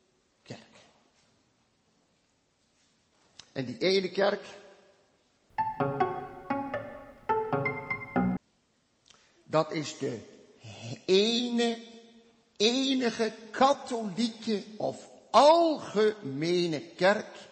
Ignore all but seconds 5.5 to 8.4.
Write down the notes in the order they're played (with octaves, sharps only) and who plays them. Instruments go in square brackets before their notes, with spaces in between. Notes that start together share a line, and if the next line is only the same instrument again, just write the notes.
[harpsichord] A5
C#3
F#4
C#4
D5
A4
C#3
C6
C6
B1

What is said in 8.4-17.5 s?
dat is de ene, enige katholieke of algemene kerk,